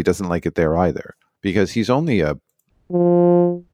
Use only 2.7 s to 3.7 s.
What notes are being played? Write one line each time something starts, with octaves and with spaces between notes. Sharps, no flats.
F3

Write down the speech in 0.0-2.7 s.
doesn't like it there either because he's only a